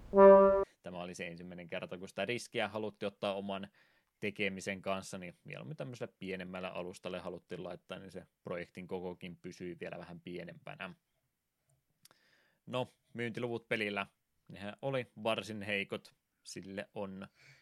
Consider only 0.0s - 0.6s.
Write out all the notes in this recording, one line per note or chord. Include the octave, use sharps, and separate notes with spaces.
G3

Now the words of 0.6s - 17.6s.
tämä oli se ensimmäinen kerta, kun sitä riskiä haluttiin ottaa oman tekemisen kanssa, niin mieluummin tämmöiselle pienemmälle alustalle haluttiin laittaa, niin se projektin kokokin pysyy vielä vähän pienempänä. No, myyntiluvut pelillä nehän oli varsin heikot, sille on